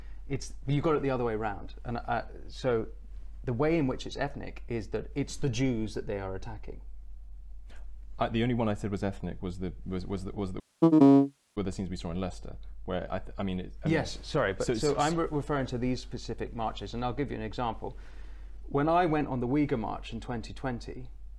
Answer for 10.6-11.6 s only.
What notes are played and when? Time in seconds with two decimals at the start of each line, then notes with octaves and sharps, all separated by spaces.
10.82 E3
10.92 D#3
11.01 C#3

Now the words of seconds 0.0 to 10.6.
It's you got it the other way around, and uh, so the way in which it's ethnic is that it's the Jews that they are attacking. I, the only one I said was ethnic was the was was the, was the,